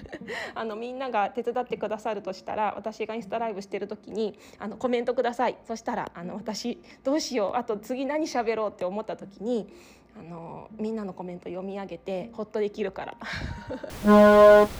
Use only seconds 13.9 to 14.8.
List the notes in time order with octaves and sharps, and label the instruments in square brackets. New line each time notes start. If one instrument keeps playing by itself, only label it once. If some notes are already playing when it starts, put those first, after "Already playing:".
[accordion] G#3